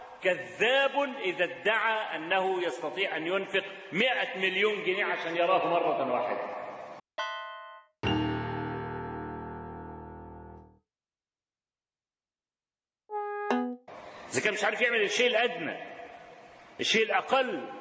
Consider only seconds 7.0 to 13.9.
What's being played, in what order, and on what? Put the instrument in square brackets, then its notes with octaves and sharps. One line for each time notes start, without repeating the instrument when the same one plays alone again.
[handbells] D#5 E5 A5 C6 F#6
[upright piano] D#1 D#2 F7
[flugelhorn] G#4
[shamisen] B3